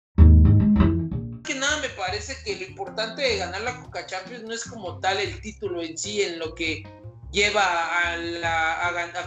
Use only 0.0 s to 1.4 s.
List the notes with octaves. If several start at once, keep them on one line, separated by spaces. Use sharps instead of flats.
D#2 G#2
G#2
G#3
F2 E3
A#1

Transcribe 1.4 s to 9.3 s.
que nada me parece que lo importante de ganar la Coca Champions no es como tal el título en sí, en lo que lleva a,